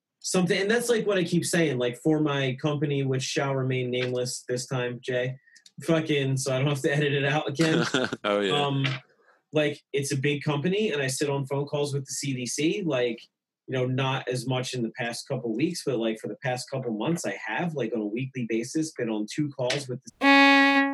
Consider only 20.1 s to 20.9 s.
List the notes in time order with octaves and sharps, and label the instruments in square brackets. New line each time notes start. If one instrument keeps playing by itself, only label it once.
[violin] C#4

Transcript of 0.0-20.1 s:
something, and that's like what I keep saying. Like for my company, which shall remain nameless this time, Jay. Fucking, so I don't have to edit it out again. oh yeah. um like it's a big company and i sit on phone calls with the cdc like you know not as much in the past couple weeks but like for the past couple months i have like on a weekly basis been on two calls with the